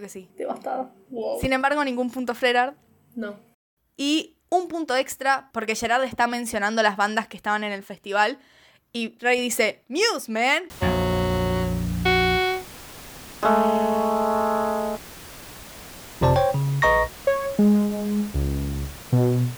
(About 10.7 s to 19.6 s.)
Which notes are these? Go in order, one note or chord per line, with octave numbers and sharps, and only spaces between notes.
A#1 F2 F#3
F#4
G#3 A3
G1 F2 C3 C5 D5 A5
C5 C#5 G5
C#3
A#1 B4 D#5 A#5 C#6 A#6
C#5
G#3
C#2
B2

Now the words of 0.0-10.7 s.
que sí. Devastada. Wow. Sin embargo, ningún punto Frerard. No. Y un punto extra porque Gerard está mencionando las bandas que estaban en el festival. Y Ray dice, Muse, man,